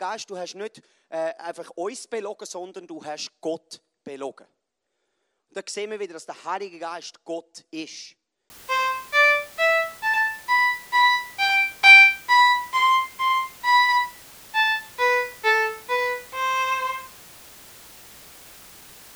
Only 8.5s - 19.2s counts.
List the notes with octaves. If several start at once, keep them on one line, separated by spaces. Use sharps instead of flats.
C5
D5
E5
A5
B5
B5
G5
G5
B5
C6
C6
B5
A5
B4
A4
B4
C5